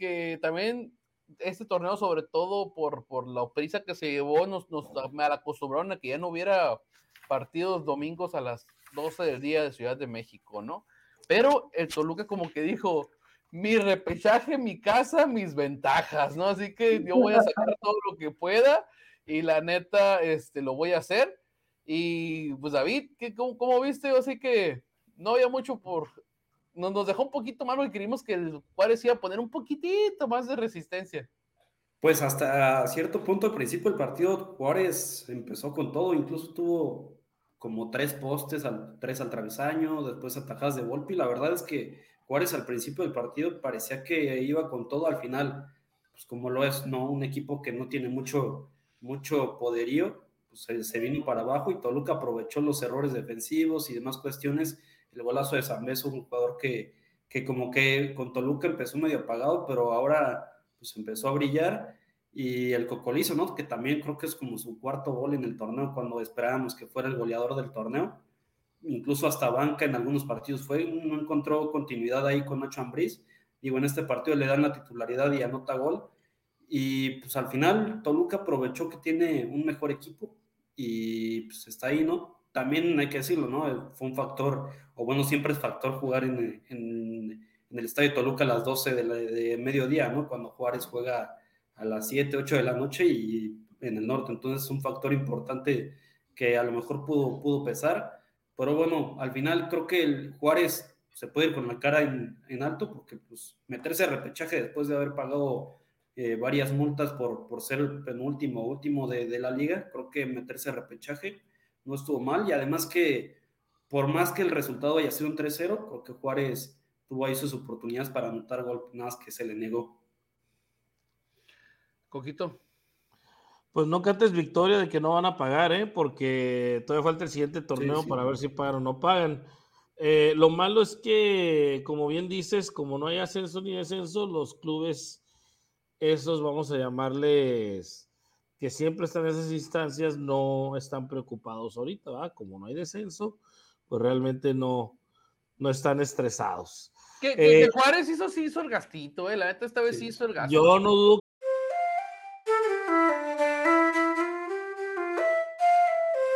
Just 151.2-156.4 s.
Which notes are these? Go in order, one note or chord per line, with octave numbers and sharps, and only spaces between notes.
C5
F5
G5
A4
A4
G4
E4
D4
D4
E4
E4
E4
F4
G4
G4
F4
E5
F5
E5
C5